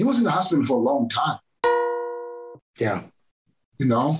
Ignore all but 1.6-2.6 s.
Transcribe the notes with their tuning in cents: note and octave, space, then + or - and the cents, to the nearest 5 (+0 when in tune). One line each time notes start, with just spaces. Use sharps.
F4 +0 B4 -45 A#5 +0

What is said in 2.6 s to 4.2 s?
Yeah. You know?